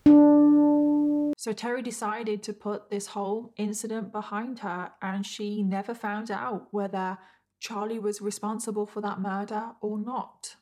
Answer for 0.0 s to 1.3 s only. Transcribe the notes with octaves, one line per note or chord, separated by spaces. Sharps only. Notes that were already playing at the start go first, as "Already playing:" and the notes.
D4